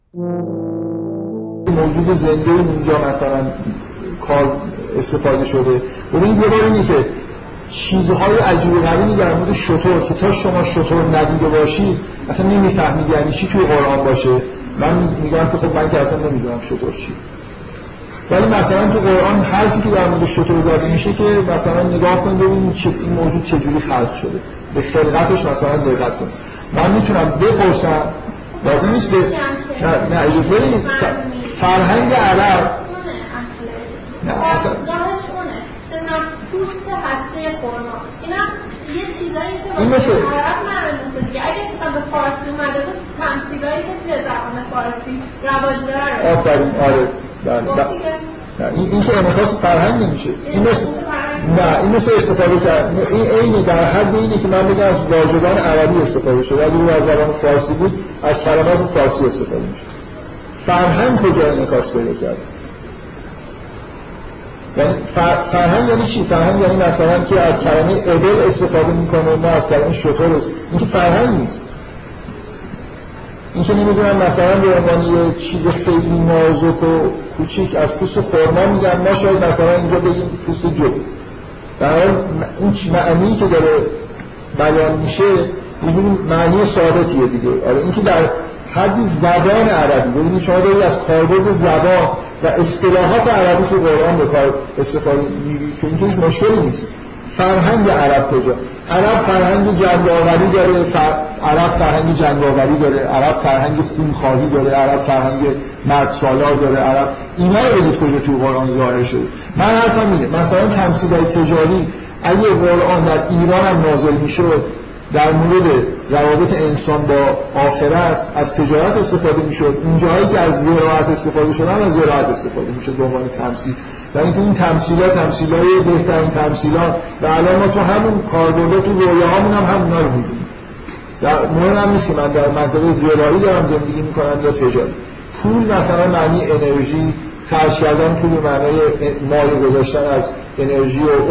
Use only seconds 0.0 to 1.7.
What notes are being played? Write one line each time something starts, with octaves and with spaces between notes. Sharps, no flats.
A2 E3 F3
G3
F3
G3
A2 E3 A3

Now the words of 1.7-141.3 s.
موجود زنده اینجا مثلا کار استفاده شده. ببینید یه بار اینه که چیزهای عجیب و غریبی در مورد شطور که تا شما شطور ندیده باشید اصلا نمی‌فهمید یعنی چی توی قرآن باشه. من میگم که خب من که اصلا نمی‌دونم شطور چی. ولی مثلا تو قرآن حرفی که در مورد شطور زده میشه که مثلا نگاه کن ببینید این موجود چجوری خلق شده. به خلقتش مثلا دقت کن. من می‌تونم بپرسم. لازم نیست به نه نه فرهنگ عرب نه اصلا پوست هسته خورما اینا یه چیزایی که این مثل فارسی اومده بود تمثیلایی که توی زبان فارسی رواج داره آفرین. آره. بله. نه این این که انعکاس فرهنگ نمیشه. این مثل نه این مثل استفاده کرد این عین در حد اینه که من بگم از واژگان عربی استفاده شده. اگه در زبان فارسی بود از کلمات فارسی استفاده میشه فرهنگ کجا انعکاس پیدا کرد؟ یعنی فرهنگ یعنی چی؟ فرهنگ یعنی مثلا که از کلمه ابل استفاده می‌کنه نه از کلمه شطور این که فرهنگ نیست. این که نمی‌دونم مثلا به عنوان یه چیز خیلی نازک و کوچیک از پوست خورما میگن ما شاید مثلا اینجا بگیم پوست جو. در اون معنی که داره بیان میشه یه معنی ثابتیه دیگه. آره این که در حدی زبان عربی ببینید شما دارید از کاربرد زبان و اصطلاحات عربی تو قرآن به کار استفاده میگی که این هیچ مشکلی نیست. فرهنگ عرب کجا؟ عرب فرهنگ جنگاوری داره فر... عرب فرهنگ جنگاوری داره عرب فرهنگ خونخواهی داره عرب فرهنگ مرد سالار داره عرب اینا رو بدید کجا تو قرآن ظاهر شده. من حرفم اینه مثلا تمثیل تجاری اگه قرآن در ایران هم نازل می‌شد در مورد روابط انسان با آخرت از تجارت استفاده می‌شد. اونجاهایی که از زراعت استفاده شدن از زراعت استفاده می‌شد به عنوان تمثیل. در اینکه این تمثیلات تمثیلای بهترین تمثیلات و الان ما تو همون کاربرد تو رویاهامون هم همونا رو می‌دونیم در مهم هم نیست که من در منطقه زراعی دارم زندگی می‌کنم یا تجاری. پول مثلا معنی انرژی خرج کردن پول معنای مایه گذاشتن از انرژی و